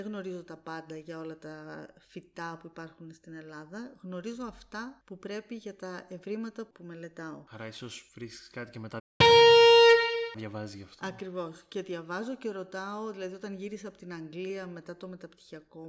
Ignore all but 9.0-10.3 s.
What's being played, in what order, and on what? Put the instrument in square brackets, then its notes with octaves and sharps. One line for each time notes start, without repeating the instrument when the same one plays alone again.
[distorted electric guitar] A#4